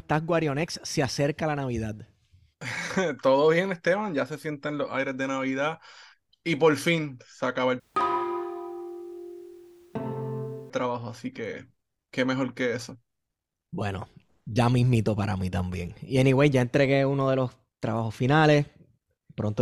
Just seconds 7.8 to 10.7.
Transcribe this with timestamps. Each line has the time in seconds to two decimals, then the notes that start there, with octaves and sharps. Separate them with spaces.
7.96 F4 G4 B5 D#6
9.95 C3 A3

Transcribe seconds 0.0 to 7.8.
estás, Guarionex? Se acerca la Navidad. Todo bien, Esteban. Ya se sienten los aires de Navidad y por fin se acaba el